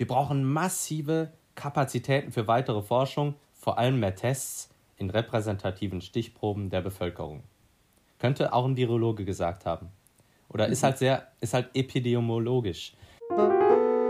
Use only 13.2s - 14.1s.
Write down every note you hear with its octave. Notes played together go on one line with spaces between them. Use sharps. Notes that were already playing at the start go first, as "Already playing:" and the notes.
Already playing: A#4
F4
G#3 F#4
G4
G#4
B3 A4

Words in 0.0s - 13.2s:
Wir brauchen massive Kapazitäten für weitere Forschung, vor allem mehr Tests in repräsentativen Stichproben der Bevölkerung. Könnte auch ein Virologe gesagt haben. Oder mhm. ist halt sehr, ist halt epidemiologisch.